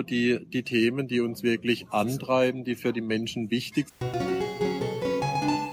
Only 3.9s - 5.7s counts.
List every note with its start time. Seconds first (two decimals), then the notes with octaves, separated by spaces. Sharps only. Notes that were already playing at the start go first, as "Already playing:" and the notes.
4.01 B2 F#4
4.14 F4
4.20 F#3 C#4
4.28 F#4
4.41 B2 G#4
4.61 F#3 C#4 G#4
4.81 B2 A4
5.01 F#3 C#4 B4
5.22 C#3 G#5
5.35 G#5
5.42 G#3 B3 D4
5.48 A5